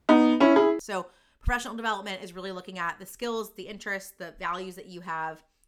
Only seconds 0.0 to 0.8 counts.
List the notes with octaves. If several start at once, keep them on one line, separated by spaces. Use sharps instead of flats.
B3 D#4
C#4 E4
E4 G#4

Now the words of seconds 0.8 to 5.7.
So, professional development is really looking at the skills, the interests, the values that you have,